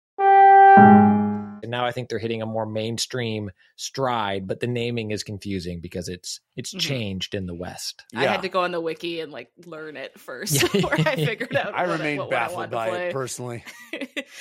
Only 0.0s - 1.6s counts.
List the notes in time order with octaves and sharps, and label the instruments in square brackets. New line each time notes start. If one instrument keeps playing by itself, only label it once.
[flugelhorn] G4
[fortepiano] G#2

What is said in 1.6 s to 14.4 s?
And now I think they're hitting a more mainstream stride, but the naming is confusing because it's it's Mhm. changed in the West. I had to go on the wiki and like learn it first Yeah. before I figured out. I what, remain what, what I baffled by it personally. that,